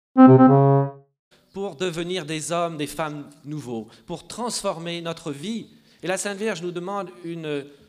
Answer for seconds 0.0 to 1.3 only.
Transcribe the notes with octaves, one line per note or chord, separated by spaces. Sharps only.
C4
C3
C4
C#3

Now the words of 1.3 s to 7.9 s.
pour devenir des hommes, des femmes nouveaux, pour transformer notre vie. Et la Sainte Vierge nous demande une